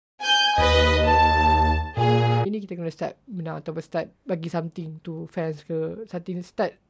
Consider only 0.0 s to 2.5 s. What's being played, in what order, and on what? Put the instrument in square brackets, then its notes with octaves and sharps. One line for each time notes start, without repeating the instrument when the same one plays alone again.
[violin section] G#5 G6
[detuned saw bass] D#2 [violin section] B4 D#5
[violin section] A5
[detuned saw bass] A#2 [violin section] G#4